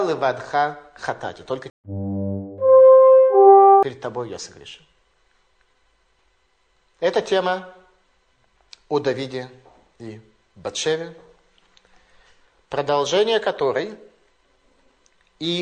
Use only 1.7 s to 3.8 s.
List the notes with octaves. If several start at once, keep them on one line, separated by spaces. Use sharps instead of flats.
G2
C5
G4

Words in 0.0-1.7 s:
лывадха хатати, только